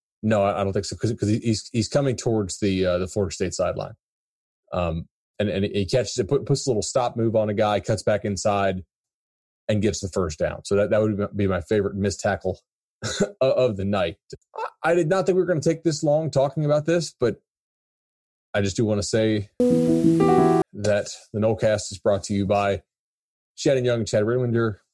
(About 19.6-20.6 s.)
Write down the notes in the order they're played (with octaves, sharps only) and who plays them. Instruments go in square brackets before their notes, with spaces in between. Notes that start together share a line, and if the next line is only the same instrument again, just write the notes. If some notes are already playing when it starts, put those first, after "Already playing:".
Already playing: [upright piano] B3
E3
E4
E3
[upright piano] B3 [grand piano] G4
[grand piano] F#4
[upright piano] E3 [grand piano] E4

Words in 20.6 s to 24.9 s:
that the Nolecast is brought to you by Shannon Young and Chad Ringlander,